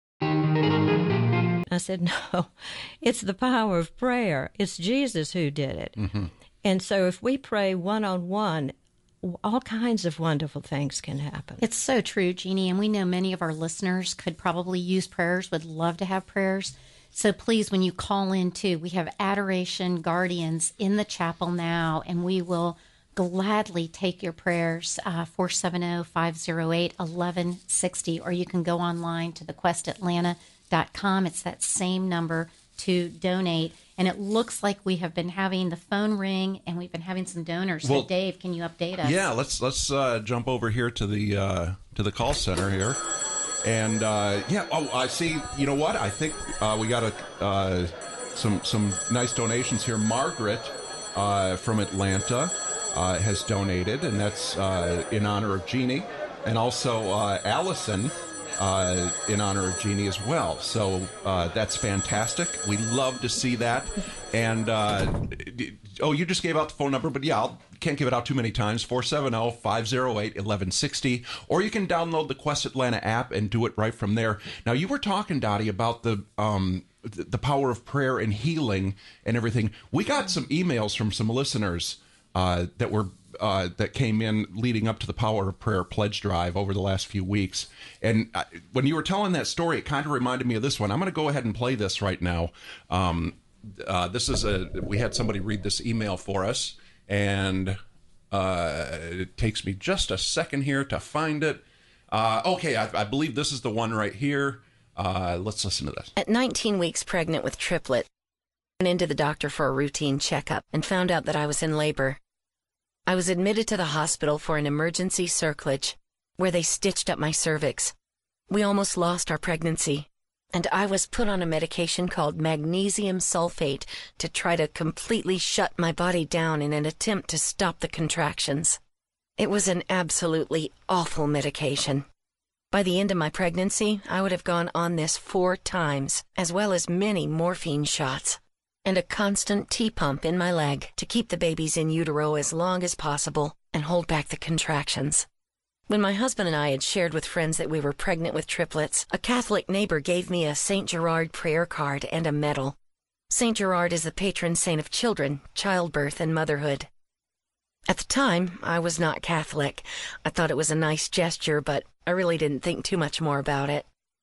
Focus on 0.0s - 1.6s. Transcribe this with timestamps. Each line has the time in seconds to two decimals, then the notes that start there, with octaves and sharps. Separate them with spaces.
0.22 D#3 G4
0.44 D#3
0.55 A#4
0.63 G#4
0.66 G#2 A#4
0.88 F3 G#4
1.10 A#2 G4
1.33 F3 F4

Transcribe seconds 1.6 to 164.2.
And I said, No, it's the power of prayer. It's Jesus who did it. Mm-hmm. And so if we pray one on one, all kinds of wonderful things can happen. It's so true, Jeannie. And we know many of our listeners could probably use prayers, would love to have prayers. So please, when you call in too, we have Adoration Guardians in the chapel now, and we will gladly take your prayers, uh, 470 508 1160, or you can go online to thequestatlanta.com. It's that same number to donate. And it looks like we have been having the phone ring, and we've been having some donors. Well, so, Dave, can you update us? Yeah, let's let's uh, jump over here to the uh, to the call center here, and uh, yeah. Oh, I see. You know what? I think uh, we got a uh, some some nice donations here. Margaret uh, from Atlanta has donated, and that's in honor of Jeannie, and also Allison uh, in honor of Jeannie as well. So uh, that's fantastic. We love to see that. And uh, oh, you just gave out the phone number, but yeah, I can't give it out too many times 470 508 1160. Or you can download the Quest Atlanta app and do it right from there. Now, you were talking, Dottie, about the. Um, the power of prayer and healing and everything. We got some emails from some listeners uh, that were uh, that came in leading up to the Power of Prayer pledge drive over the last few weeks. And uh, when you were telling that story, it kind of reminded me of this one. I'm going to go ahead and play this right now. Um, uh, this is a we had somebody read this email for us, and uh, it takes me just a second here to find it. Uh, okay, I, I, believe this is the one right here. Uh, let's listen to this. At 19 weeks pregnant with triplet, went into the doctor for a routine checkup and found out that I was in labor. I was admitted to the hospital for an emergency cerclage, where they stitched up my cervix. We almost lost our pregnancy, and I was put on a medication called magnesium sulfate to try to completely shut my body down in an attempt to stop the contractions. It was an absolutely awful medication. By the end of my pregnancy, I would have gone on this four times, as well as many morphine shots and a constant T-pump in my leg to keep the babies in utero as long as possible and hold back the contractions. When my husband and I had shared with friends that we were pregnant with triplets, a Catholic neighbor gave me a St. Gerard prayer card and a medal. St. Gerard is the patron saint of children, childbirth, and motherhood. At the time, I was not Catholic. I thought it was a nice gesture, but I really didn't think too much more about it.